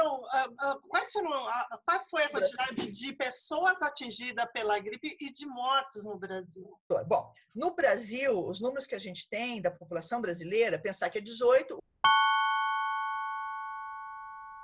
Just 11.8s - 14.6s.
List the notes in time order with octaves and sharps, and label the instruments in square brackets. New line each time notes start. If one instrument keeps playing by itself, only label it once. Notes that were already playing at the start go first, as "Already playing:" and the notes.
[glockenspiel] A5 C#6 F#6 C#7 G7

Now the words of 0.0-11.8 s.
foram, quais foram, qual foi a quantidade de pessoas atingidas pela gripe e de mortos no Brasil? Bom, no Brasil, os números que a gente tem da população brasileira, pensar que é 18,